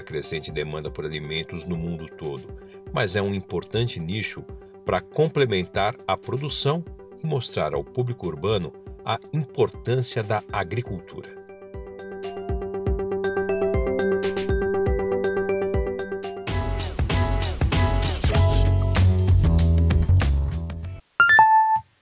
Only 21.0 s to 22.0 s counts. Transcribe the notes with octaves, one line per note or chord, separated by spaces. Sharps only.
F6
A6
A5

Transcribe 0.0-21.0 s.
a crescente demanda por alimentos no mundo todo, mas é um importante nicho para complementar a produção e mostrar ao público urbano a importância da agricultura.